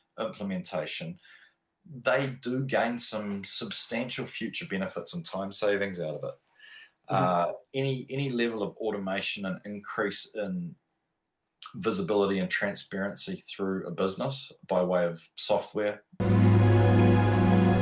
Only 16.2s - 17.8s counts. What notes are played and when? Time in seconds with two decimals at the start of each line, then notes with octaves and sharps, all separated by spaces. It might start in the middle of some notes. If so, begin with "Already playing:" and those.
Already playing: G#2 F#3 B3 F4
16.30 G#5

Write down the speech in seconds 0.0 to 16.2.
implementation. They do gain some substantial future benefits and time savings out of it. Mm-hmm. Uh, any any level of automation and increase in visibility and transparency through a business by way of software